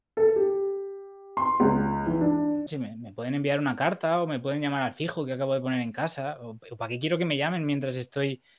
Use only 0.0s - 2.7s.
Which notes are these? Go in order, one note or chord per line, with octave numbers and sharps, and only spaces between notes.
A4
G4
C6
C#2
E3
D4